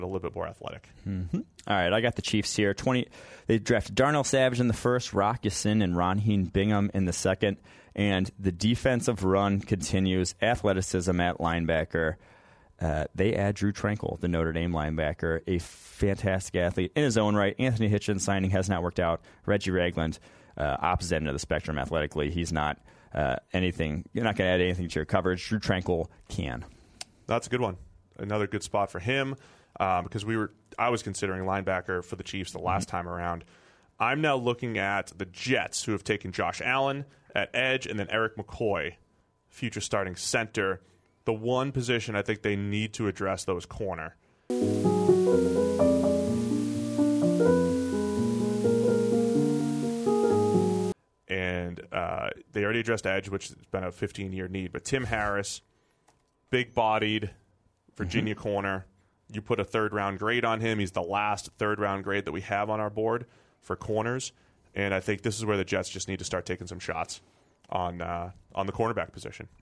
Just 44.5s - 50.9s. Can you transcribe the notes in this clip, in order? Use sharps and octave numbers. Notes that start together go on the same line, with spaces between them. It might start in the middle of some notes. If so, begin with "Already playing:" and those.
Already playing: B3 F#4
G#2
F#3 G#4
F#3 F#4
B4
F2 A#4
A#4
G#3 B4
F2 D5
G#3 D5
A#2
D4
A#2
D4
F3 D5
A#4
F2 B4
F2
G#3
A#2
G#3
A#2 A#4
B4
G#3 A#4
A#3
D3
A#3
A#3
A#3 G#4
A#4
G#2 G#4
F#3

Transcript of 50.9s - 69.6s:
and uh, they already addressed edge, which has been a 15 year need. But Tim Harris, big bodied Virginia corner. You put a third round grade on him. He's the last third round grade that we have on our board for corners, and I think this is where the Jets just need to start taking some shots on uh, on the cornerback position.